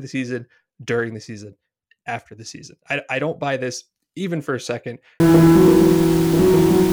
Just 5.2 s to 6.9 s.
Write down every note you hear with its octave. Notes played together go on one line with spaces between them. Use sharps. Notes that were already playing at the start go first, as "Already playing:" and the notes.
Already playing: E3
E3
F#3
E3
F#3
E3
F#3
E3
F#3